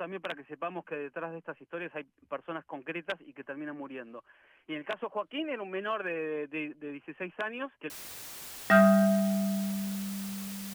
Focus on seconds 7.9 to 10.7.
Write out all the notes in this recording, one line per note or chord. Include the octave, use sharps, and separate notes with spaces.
G3 E5 D#6 F6 G6